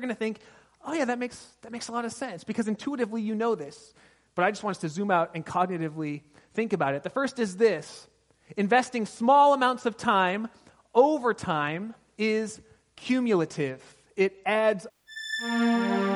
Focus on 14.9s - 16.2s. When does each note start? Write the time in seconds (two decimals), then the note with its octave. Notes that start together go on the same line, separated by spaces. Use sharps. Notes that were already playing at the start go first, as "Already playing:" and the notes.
15.06 A6
15.38 A#3
15.74 G3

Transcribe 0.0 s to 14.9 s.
going to think, "Oh yeah, that makes that makes a lot of sense because intuitively you know this." But I just want us to zoom out and cognitively think about it. The first is this. Investing small amounts of time over time is cumulative. It adds